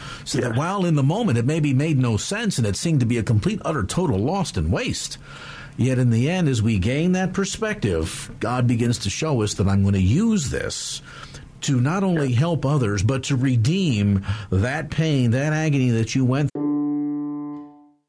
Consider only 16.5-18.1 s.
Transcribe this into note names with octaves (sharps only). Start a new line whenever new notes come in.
D3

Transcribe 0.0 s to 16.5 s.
so yes. that while in the moment it maybe made no sense and it seemed to be a complete, utter, total lost and waste. Yet in the end, as we gain that perspective, God begins to show us that I'm going to use this to not only help others but to redeem that pain, that agony that you went